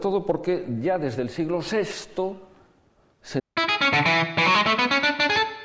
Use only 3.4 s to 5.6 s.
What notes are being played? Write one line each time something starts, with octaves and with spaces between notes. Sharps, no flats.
E4
G#4
C#4
D3
E3
E3
F#3
G#3
A3
B3
C#4
D4
D4
G#4
A4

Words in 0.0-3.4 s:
todo porque ya desde el siglo VI se